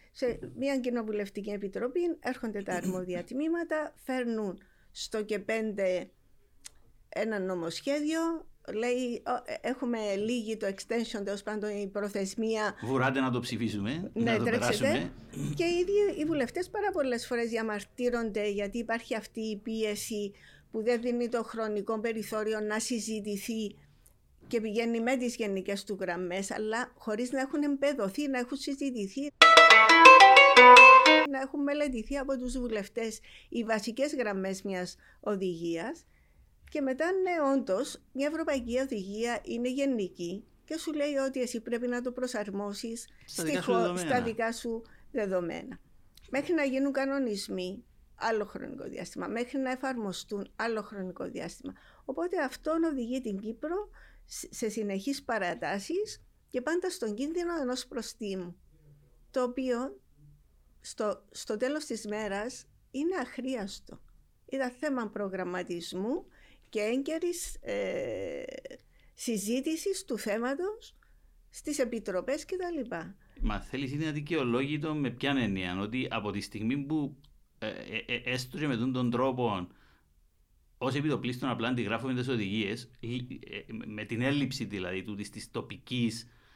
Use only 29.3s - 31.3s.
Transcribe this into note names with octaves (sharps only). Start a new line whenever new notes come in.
E5
E5
A3
E4
C5
G4
C#5
B3
C5
D#4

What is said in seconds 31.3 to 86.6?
να έχουν μελετηθεί από τους βουλευτές οι βασικές γραμμές μιας οδηγίας. Και μετά, ναι, όντως, μια ευρωπαϊκή οδηγία είναι γενική και σου λέει ότι εσύ πρέπει να το προσαρμόσεις στα, δικά, στα δικά σου δεδομένα. Μέχρι να γίνουν κανονισμοί, άλλο χρονικό διάστημα, μέχρι να εφαρμοστούν άλλο χρονικό διάστημα. Οπότε αυτό οδηγεί την Κύπρο σε συνεχείς παρατάσεις και πάντα στον κίνδυνο ενός προστίμου, το οποίο στο, στο τέλος της μέρας είναι αχρίαστο. Ήταν θέμα προγραμματισμού και έγκαιρης ε, συζήτησης του θέματος στις επιτροπές κτλ. Μα θέλεις είναι αδικαιολόγητο με ποια έννοια, ότι από τη στιγμή που ε, ε, ε, έστω και με τον τρόπο ω επιτοπλίστων απλά αντιγράφουμε τις οδηγίες, με την έλλειψη δηλαδή του, της τοπικής